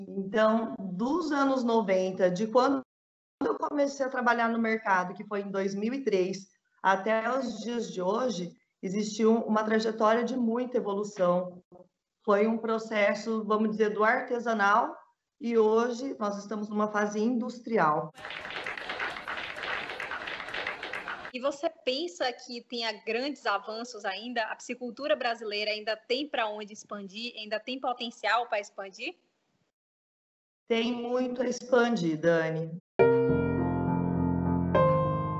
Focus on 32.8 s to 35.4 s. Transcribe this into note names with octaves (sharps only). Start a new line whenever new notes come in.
C3 A#4
F1
F3
F2
F2
F2
G#1 C5
G#1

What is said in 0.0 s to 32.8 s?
Então, dos anos 90, de quando eu comecei a trabalhar no mercado, que foi em 2003, até os dias de hoje, existiu uma trajetória de muita evolução. Foi um processo, vamos dizer, do artesanal e hoje nós estamos numa fase industrial. E você pensa que tenha grandes avanços ainda? A piscicultura brasileira ainda tem para onde expandir? Ainda tem potencial para expandir? Tem muito a expandir, Dani.